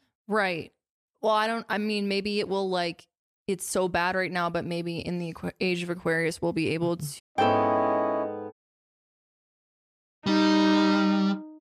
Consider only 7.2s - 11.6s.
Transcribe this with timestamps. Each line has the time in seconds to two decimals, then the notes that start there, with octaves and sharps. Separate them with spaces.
7.38 G#2 B3 C#4 E4 A4 D#5 G5
10.27 G3 D#4